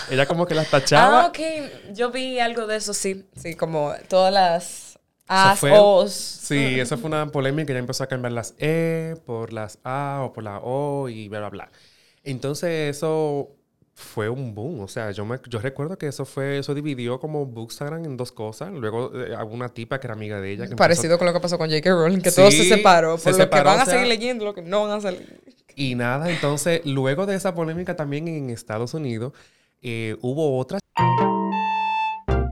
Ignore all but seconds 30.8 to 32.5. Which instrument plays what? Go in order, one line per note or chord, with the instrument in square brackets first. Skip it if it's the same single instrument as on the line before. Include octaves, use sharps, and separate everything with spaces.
[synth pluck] B2 F3 D7 [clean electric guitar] A#5 C6
[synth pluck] G3 G4 A4 [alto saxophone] E4
[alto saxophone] A5
[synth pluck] C2 A#2 F5 [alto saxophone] G4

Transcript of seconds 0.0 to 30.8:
ella como que las tachaba. Ah, ok. Yo vi algo de eso, sí. Sí, como todas las as, fue- os. Sí, eso fue una polémica. Ella empezó a cambiar las E por las A o por la O y bla, bla, bla. Entonces eso fue un boom. O sea, yo, me, yo recuerdo que eso fue, eso dividió como Bookstagram en dos cosas. Luego eh, una tipa que era amiga de ella. Que empezó- Parecido con lo que pasó con J.K. Rowling, que Sí, todo se separó. se Por lo separó, que van o a seguir leyendo, lo que no van a salir. Y nada, entonces, luego de esa polémica también en Estados Unidos, eh, hubo otra